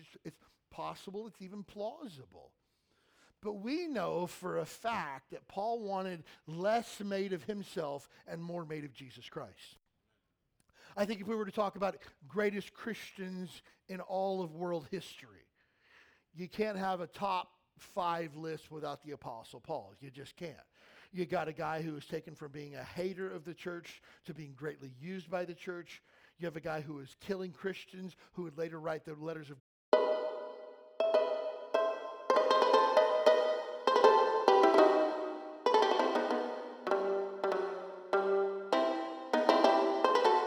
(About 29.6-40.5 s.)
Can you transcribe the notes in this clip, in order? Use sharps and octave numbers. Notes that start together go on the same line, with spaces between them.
B4 D#5
E5
B4 D#5
C5 E5
C5
B4 D#5
C5
B4
A4 C5
B4 D#5
B4 D#5
C5
B4
A4 C5
G4 B4
E4 G4
E4
D#4 F#4
B4
A4
G4
F#4
C4 E4
B3 D#4
B3
F#3
G3
G3
F#3
G3
C4 E4
B3 D#4
C4 E4
E4 G4
C5
B4
F#4 A4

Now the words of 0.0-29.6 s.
It's, it's, possible, it's even plausible. But we know for a fact that Paul wanted less made of himself and more made of Jesus Christ. I think if we were to talk about greatest Christians in all of world history, you can't have a top five list without the Apostle Paul. You just can't. You got a guy who was taken from being a hater of the church to being greatly used by the church. You have a guy who was killing Christians, who would later write the letters of